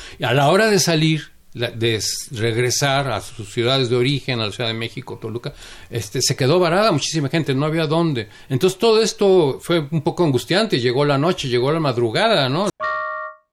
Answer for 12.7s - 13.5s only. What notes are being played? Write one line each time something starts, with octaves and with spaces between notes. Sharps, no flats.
D#5 C#6 D6 F6 A#6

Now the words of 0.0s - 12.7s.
Y a la hora de salir, de regresar a sus ciudades de origen, a la Ciudad de México, Toluca, este, se quedó varada muchísima gente, no había dónde. Entonces todo esto fue un poco angustiante, llegó la noche, llegó la madrugada, ¿no?